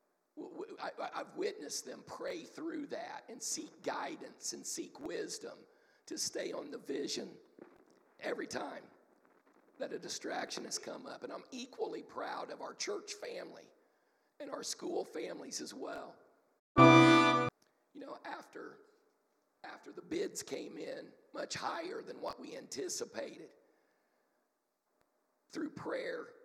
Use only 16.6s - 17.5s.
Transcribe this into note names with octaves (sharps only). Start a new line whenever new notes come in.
C3 B3 D4 E4 D6